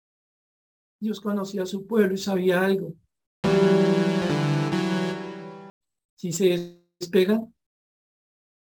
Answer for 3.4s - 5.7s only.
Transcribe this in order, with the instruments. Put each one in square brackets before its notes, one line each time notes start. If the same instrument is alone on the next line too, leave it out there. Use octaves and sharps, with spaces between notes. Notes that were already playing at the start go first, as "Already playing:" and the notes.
[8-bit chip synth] E3 F#3 [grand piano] G3
[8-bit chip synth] F3
D3 E3
E3 F#3